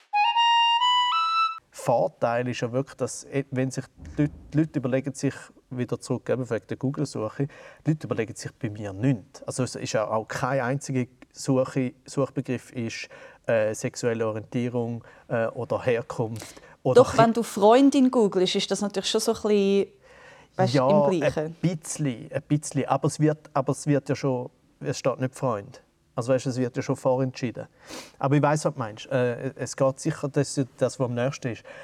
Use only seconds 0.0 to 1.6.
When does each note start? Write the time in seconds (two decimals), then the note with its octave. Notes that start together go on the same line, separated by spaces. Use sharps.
0.13 G#5
0.24 A#5
0.35 A#5
0.80 B5
1.12 E6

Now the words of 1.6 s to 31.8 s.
Vorteile ist ja wirklich, dass wenn sich die Leute, die Leute überlegen sich wieder zurück eben wegen der Google-Suche, die Leute überlegen sich bei mir nichts. Also es ist ja auch kein einziger Suche, Suchbegriff ist äh, sexuelle Orientierung äh, oder Herkunft. Oder Doch, wenn du Freundin googelst, ist das natürlich schon so ein bisschen weißt, ja, im Gleichen. ein bisschen, ein bisschen. Aber es wird, aber es wird ja schon, es steht nicht Freund. Also weißt, es wird ja schon vorentschieden. Aber ich weiß, was du meinst. Äh, es geht sicher, dass das, was am nächsten ist.